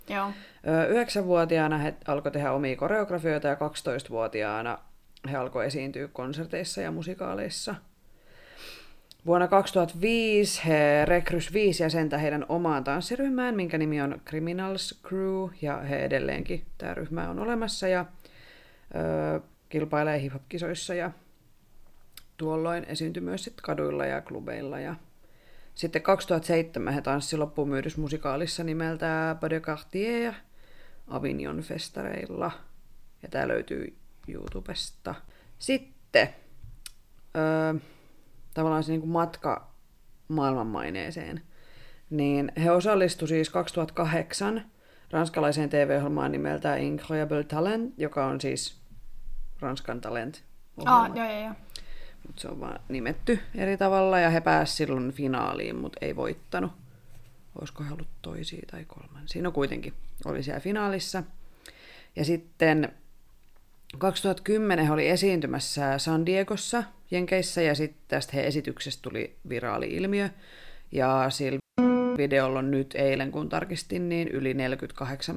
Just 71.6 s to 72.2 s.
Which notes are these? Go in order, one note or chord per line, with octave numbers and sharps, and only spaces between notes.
B3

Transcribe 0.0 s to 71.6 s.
Joo. Yhdeksänvuotiaana he alkoi tehdä omia koreografioita ja 12-vuotiaana he alkoi esiintyä konserteissa ja musikaaleissa. Vuonna 2005 he rekrys viisi jäsentä heidän omaan tanssiryhmään, minkä nimi on Criminals Crew, ja he edelleenkin, tämä ryhmä on olemassa, ja ö, kilpailee hip-hop-kisoissa, ja tuolloin esiintyi myös sit kaduilla ja klubeilla, ja sitten 2007 he tanssi loppumyydysmusikaalissa nimeltä Pas de Cartier Avignon festareilla. Ja tämä löytyy YouTubesta. Sitten öö, tavallaan se niinku matka maailmanmaineeseen. Niin he osallistuivat siis 2008 ranskalaiseen TV-ohjelmaan nimeltä Incredible Talent, joka on siis Ranskan talent Ah, joo, joo, joo. mutta se on vaan nimetty eri tavalla ja he pääsivät silloin finaaliin, mutta ei voittanut. Olisiko he ollut toisia tai kolmansia? No kuitenkin oli siellä finaalissa. Ja sitten 2010 he oli esiintymässä San Diegossa Jenkeissä ja sitten tästä he esityksestä tuli viraali ilmiö. Ja sillä